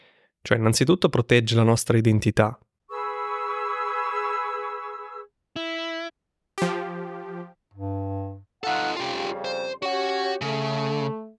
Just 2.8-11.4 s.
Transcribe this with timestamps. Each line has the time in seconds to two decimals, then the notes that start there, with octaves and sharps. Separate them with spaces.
2.90 G#4 B4 C#6 E6
5.56 E4
6.58 F3 G4
7.74 G2
8.64 D#4 F4 A4 F#5
8.97 F2 C#3 G3 F4 G4
9.45 C5
9.83 C#4 F#4 G4 C#5 F#5
10.42 C#3 A3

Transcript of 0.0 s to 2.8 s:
Cioè, innanzitutto protegge la nostra identità,